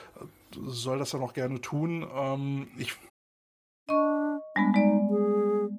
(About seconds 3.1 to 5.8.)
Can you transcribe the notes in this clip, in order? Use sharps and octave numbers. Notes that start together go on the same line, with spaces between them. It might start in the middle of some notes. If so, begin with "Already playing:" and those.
D4 D#5 C#6
G3 G#3 B3 D4
G#3 D#4 D5
G#4